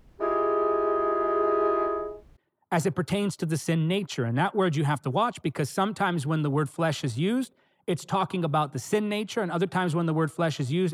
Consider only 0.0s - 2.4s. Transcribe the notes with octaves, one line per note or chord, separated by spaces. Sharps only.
G#3 E4 F4 G4 G#4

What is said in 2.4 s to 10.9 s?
as it pertains to the sin nature. And that word you have to watch because sometimes when the word flesh is used, it's talking about the sin nature, and other times when the word flesh is used,